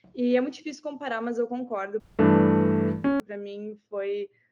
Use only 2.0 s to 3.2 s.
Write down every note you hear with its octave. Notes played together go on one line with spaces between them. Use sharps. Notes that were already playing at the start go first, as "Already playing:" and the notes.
G2 E3 A3 D4
C#4